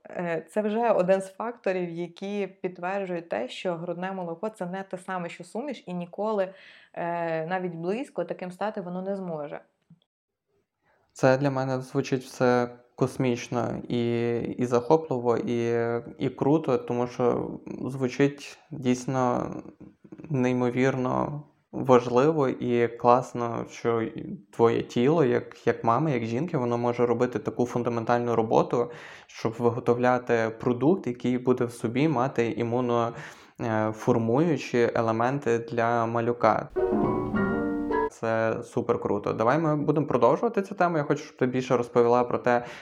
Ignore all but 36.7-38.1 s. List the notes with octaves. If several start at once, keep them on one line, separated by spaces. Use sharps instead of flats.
F#4 A#4 D#5 F#5
G#3 D4 D#4 F4
A#1 F#4 B5 C#6
G#1 G3 C#6 F6 A#6
A#3 D4
A4 A#5 B5 G#6